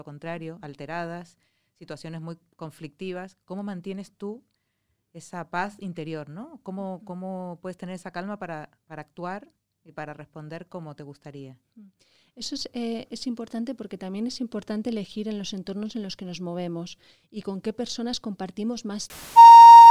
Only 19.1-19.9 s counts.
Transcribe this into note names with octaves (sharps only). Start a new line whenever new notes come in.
A#5